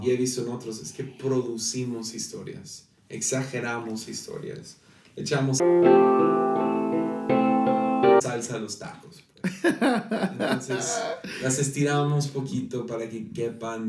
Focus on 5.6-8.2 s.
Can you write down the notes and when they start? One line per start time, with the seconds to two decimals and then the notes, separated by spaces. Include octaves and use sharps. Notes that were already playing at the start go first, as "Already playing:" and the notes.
Already playing: F3 G4
5.82 A3 C4 G4
6.19 E3
6.56 A3 C4
6.92 E3
7.29 A3 C4
7.66 C4
8.03 G4 A#4 D5